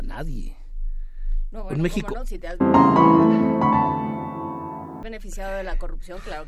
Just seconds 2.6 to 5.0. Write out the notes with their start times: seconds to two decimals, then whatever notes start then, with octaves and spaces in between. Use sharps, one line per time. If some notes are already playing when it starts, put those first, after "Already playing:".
Already playing: F2 C#3 E3 G3 C6
2.74 C#3 A#5 C6
2.96 E3 B5 C#6
3.18 A3
3.40 F2
3.61 D3 B5 C#6
3.73 A5 B5